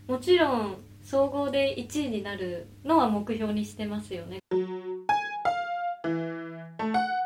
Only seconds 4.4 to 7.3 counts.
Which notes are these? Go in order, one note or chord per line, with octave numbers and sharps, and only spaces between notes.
F#3
G#5
F5
E3
A3
F#5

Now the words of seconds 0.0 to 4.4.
もちろん総合で1位になるのは目標にしてますよね。